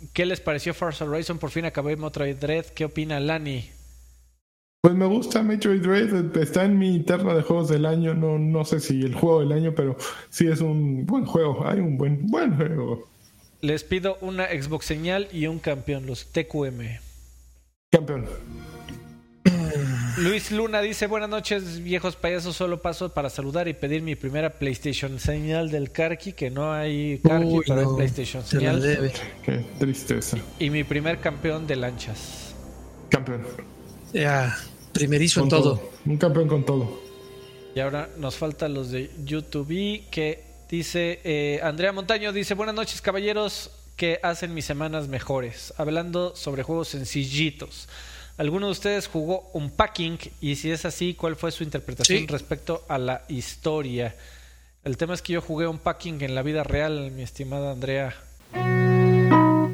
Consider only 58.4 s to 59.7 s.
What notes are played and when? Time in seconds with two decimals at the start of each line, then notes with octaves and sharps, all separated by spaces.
58.53 B2 F#3 F#4
59.31 D#4 B5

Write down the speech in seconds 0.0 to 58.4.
¿Qué les pareció Forza Horizon? Por fin acabé Metroid Dread. ¿Qué opina Lani? Pues me gusta Metroid Dread, está en mi terna de juegos del año, no, no sé si el juego del año, pero sí es un buen juego, hay un buen, buen juego. Les pido una Xbox señal y un campeón, los TQM. Campeón. Luis Luna dice, buenas noches viejos payasos, solo paso para saludar y pedir mi primera PlayStation señal del Karki, que no hay Karki para PlayStation señal. Qué tristeza. Y mi primer campeón de lanchas. Campeón. Ya. Primerizo en todo. Un campeón con todo. Y ahora nos faltan los de YouTube que dice eh, Andrea Montaño dice buenas noches caballeros que hacen mis semanas mejores hablando sobre juegos sencillitos ¿Alguno de ustedes jugó un packing? Y si es así, ¿cuál fue su interpretación respecto a la historia? El tema es que yo jugué un packing en la vida real, mi estimada Andrea.